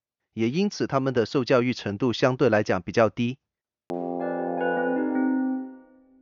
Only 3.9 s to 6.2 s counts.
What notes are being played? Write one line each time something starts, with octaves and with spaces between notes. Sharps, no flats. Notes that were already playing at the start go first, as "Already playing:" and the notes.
Already playing: F2
G4
B4 D5 F5 G#5
G4
B4 D5 F5 G#5
C4
D#4 G4
C4